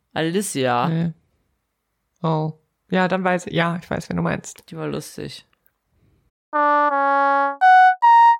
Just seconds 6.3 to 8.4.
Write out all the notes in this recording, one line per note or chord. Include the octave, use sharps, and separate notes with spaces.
D4
C#4
F#5
A#5